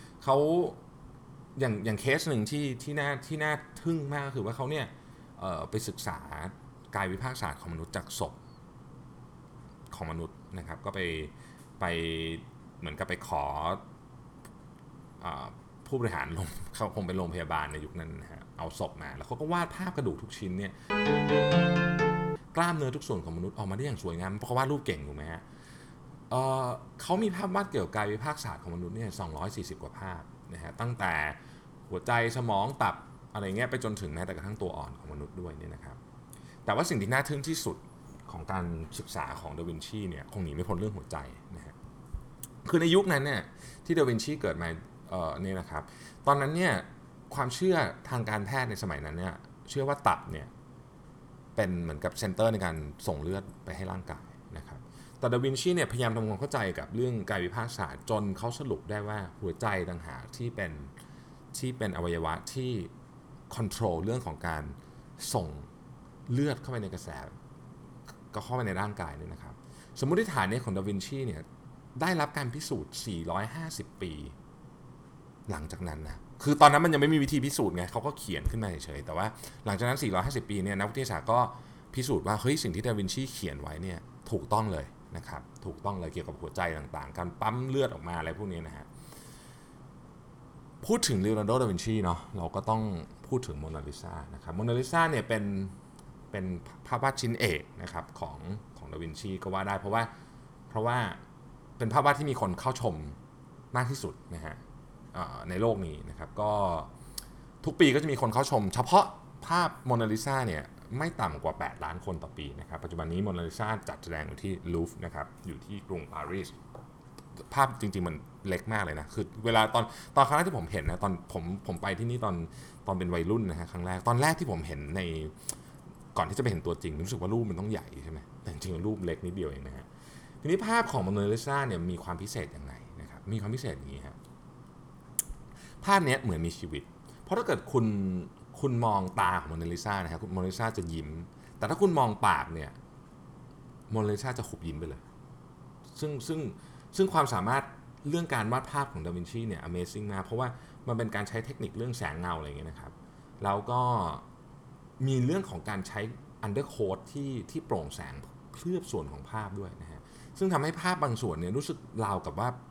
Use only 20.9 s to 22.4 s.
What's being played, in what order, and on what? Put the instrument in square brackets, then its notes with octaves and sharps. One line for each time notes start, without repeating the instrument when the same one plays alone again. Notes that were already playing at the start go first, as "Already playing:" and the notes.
Already playing: [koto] G#3 [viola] B4
[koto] D3
[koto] D3 [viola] C5
[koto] F3
F4
A4